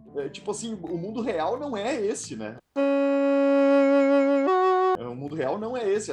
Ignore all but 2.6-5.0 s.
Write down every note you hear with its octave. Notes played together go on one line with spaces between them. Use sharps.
C#4
F#4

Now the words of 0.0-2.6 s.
É, tipo assim, o mundo real não é esse, né?